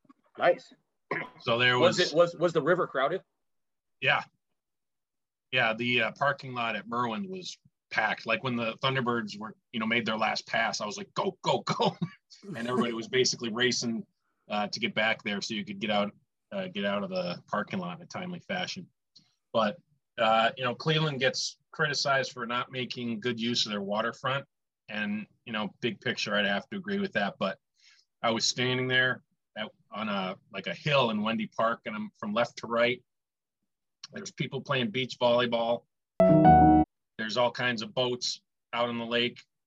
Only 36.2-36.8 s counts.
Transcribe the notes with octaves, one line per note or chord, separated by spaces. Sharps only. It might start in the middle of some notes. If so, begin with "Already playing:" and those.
Already playing: F#3 E5
D#3
D#2 F#5
D#3